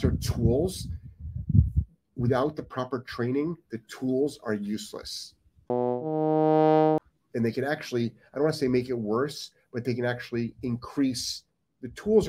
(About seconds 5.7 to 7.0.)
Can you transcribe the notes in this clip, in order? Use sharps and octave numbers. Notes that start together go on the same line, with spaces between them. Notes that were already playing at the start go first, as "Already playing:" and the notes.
Already playing: B2
D#3